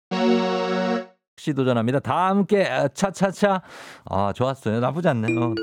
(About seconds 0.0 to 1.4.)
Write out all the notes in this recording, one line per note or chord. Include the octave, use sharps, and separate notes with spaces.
F#3 A#3 C#5 F#5 A#5 E6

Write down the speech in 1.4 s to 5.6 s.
씨 도전합니다. 다 함께 차차차. 아, 좋았어요. 나쁘지 않네요.